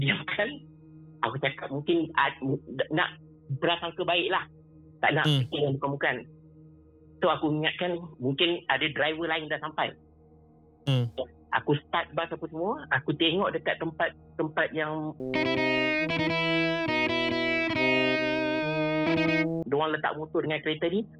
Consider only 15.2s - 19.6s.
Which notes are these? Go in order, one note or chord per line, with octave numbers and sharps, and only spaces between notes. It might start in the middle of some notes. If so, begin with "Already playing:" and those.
Already playing: C3
D#4
E4
D#4
E3
E4
D#4
E4
B2 D#4
E4
E4
E4
C3 D#4
C3
D#3
E3 E4
D#4
D#4